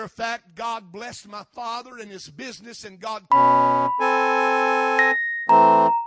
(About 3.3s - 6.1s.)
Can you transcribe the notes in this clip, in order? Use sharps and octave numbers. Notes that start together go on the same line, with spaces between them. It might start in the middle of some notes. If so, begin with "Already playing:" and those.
B2 C#4 B5
C4 A4 G#5
A#6
E3 A3 C4 A#5